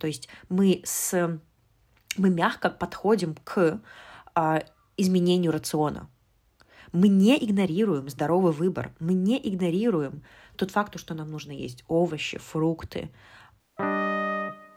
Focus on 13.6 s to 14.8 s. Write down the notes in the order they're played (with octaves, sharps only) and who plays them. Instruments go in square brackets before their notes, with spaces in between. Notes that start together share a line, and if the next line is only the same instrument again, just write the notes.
[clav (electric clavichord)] G3 D4 [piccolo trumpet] D#5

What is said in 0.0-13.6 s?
то есть мы с мы мягко подходим к а, изменению рациона. Мы не игнорируем здоровый выбор, мы не игнорируем тот факт, что нам нужно есть овощи, фрукты,